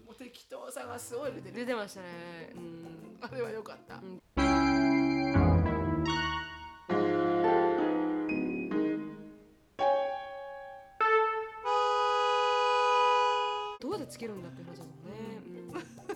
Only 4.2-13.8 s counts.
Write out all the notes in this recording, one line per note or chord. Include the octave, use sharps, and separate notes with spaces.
C#2 C#4 E4 G5 C7 D7
A#1 F2 G#2 E3 B3 C#4
D#2 E4
A#5 C#6 F#6
G#2 F3 G#3
G4 A4
D#4 G#4 B4
D1 D#7
D#3 G#3 D#4
C#5 G5 G#5
A4
G#4 B4